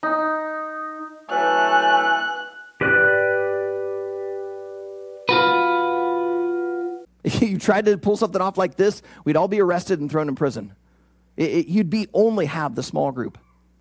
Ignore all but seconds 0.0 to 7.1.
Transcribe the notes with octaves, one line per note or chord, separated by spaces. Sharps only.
D#4
E3 F#3 A3 G#5 F#6
G4 B4 D5 F#6
F4 F#4 B4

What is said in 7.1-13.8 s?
If you tried to pull something off like this, we'd all be arrested and thrown in prison. It, it, you'd be only have the small group.